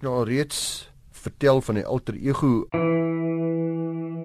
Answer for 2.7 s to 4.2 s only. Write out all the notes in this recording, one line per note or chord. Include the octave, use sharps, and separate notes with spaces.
E3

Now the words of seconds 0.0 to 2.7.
nou reeds vertel van die alter ego